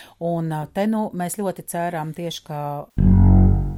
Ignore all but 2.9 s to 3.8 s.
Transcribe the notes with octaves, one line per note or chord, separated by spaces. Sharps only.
F#1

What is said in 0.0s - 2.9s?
Un te nu mēs ļoti cerām tieši, ka